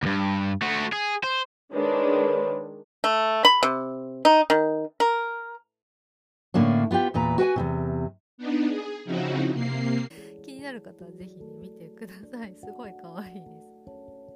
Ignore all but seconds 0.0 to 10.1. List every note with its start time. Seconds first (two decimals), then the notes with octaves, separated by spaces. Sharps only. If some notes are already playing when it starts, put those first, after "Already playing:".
0.03 D2 G2
0.62 A3 F#4
0.93 G#4
1.24 C5
1.72 D#3 G#3 D4 B4 C#5
3.04 A3
3.45 B5
3.63 C3
4.25 D#4
4.50 D#3
5.00 A#4
6.54 A2 D3 A#3 C#4 D4
6.91 B3 F4 G4 G5
7.14 E2 A#2 B4 A#5
7.38 F#4 B4 G5 G#5
7.56 E2 G#2 C3
8.38 B3 D4 D#4
8.68 G#4
9.05 C#3 F3 C4 D#4 E4 F#4
9.53 C3 A#3 C7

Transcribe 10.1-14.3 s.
気になる方は是非ね見てください。すごい可愛いです。